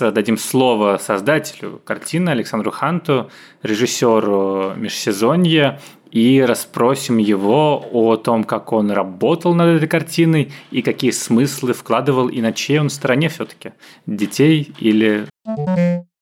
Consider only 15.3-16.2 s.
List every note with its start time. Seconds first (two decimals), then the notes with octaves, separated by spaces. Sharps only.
15.47 A3
15.57 D3
15.67 F#3
15.76 F3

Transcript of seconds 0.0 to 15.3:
дадим слово создателю картины Александру Ханту, режиссеру «Межсезонье», и расспросим его о том, как он работал над этой картиной и какие смыслы вкладывал и на чьей он стороне все-таки, детей или